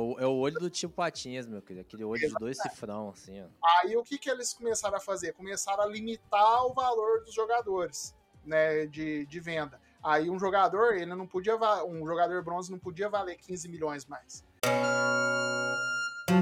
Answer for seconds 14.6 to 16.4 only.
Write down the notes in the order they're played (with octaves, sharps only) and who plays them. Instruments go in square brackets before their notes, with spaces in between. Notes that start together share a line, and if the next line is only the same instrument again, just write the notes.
[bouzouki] B2 C#4
[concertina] F6
[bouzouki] F3 [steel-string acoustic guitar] F#3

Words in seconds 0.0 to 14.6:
o- É o olho do tio Patinhas, meu querido. Aquele olho de dois cifrão, assim, ó. Aí o que, que eles começaram a fazer? Começaram a limitar o valor dos jogadores, né, de, de venda. Aí um jogador, ele não podia um jogador bronze não podia valer 15 milhões mais,